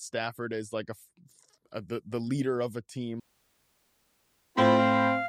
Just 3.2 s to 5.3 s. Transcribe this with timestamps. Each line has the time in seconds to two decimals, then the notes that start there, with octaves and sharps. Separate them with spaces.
4.57 A2 C4 F4 C5 B5
4.78 F5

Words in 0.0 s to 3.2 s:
Stafford as like a. f- a the, the leader of a team,